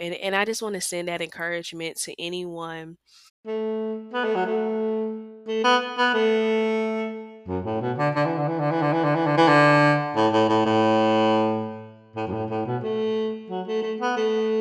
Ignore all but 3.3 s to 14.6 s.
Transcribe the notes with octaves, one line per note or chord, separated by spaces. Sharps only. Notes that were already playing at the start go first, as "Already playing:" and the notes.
A3
B3
A3
F#3
A3
A3
B3
B3
A3
F#2
A2
B2
D3
D3
E3
D3
E3
D3
E3
D3
E3
D3
E3
D3
E3
D3
A2
A2
A2
A2
A2
F#2
A2
A2
B2
A3
F#3
A3
A3
B3
A3